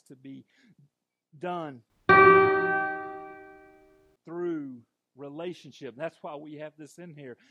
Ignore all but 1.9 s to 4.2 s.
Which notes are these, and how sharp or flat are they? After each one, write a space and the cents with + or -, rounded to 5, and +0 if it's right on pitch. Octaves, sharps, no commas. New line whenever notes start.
D#4 +0 G4 -20